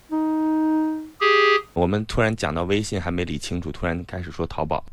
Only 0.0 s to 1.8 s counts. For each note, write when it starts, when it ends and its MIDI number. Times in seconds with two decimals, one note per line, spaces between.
0.12 1.10 63
1.20 1.56 67
1.20 1.56 68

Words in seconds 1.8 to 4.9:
我们突然讲到微信还没理清楚，突然开始说淘宝。